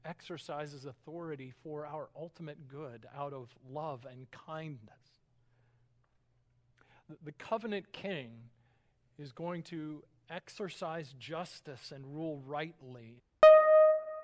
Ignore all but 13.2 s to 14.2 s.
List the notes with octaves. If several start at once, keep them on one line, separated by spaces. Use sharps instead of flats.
D#5